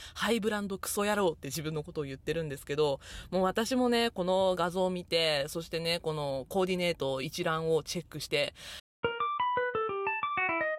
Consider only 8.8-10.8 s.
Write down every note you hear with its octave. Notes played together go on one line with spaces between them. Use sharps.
A#4
D6
B5
B4
A4
G4
A5
D6
F#4
E4
D#5